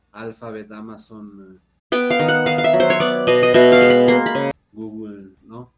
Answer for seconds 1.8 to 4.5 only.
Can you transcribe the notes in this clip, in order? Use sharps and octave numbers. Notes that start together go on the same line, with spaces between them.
B3 G5
F5
D#3
F#5
D#3 F5
F5
E5
F#3
C5
C#5
B3 D5
B2 D#5
D#5
B2 E5
F5
G#3
B5
A#3 C6
B5
C#3